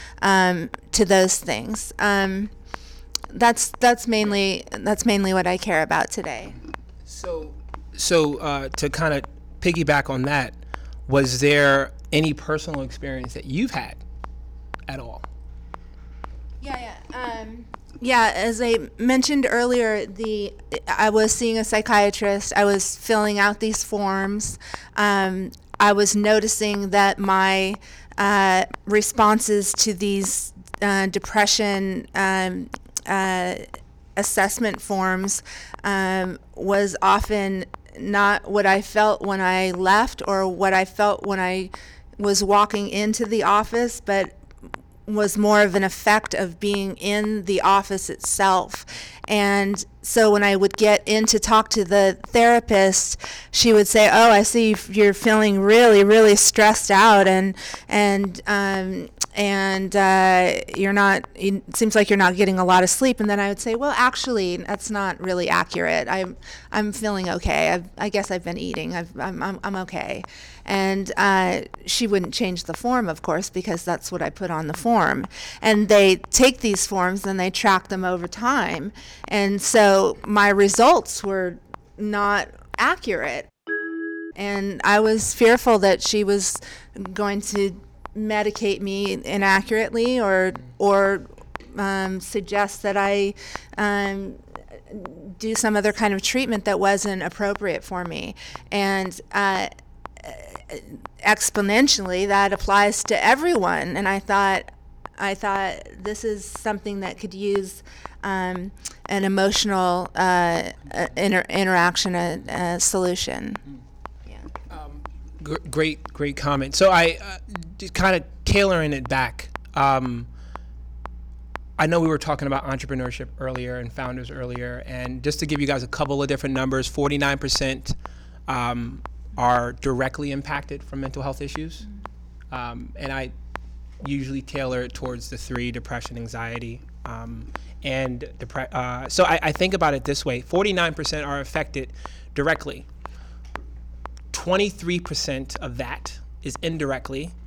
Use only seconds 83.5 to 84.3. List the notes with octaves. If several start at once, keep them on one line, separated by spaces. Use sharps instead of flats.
E4 G#4 G#6